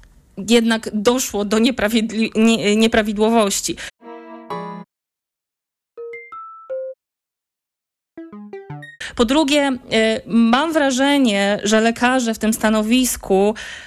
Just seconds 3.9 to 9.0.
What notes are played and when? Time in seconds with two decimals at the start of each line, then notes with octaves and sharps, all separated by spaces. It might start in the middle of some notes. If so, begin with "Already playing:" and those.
4.02 A#3 E4
4.50 F3 G#3 G#4 D5 B5 C#6
5.98 A#4
6.13 C7
6.32 E6
6.70 C5
8.18 E4
8.33 G#3
8.53 G4
8.70 D3
8.82 A#6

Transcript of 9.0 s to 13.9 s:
Po drugie, y, mam wrażenie, że lekarze w tym stanowisku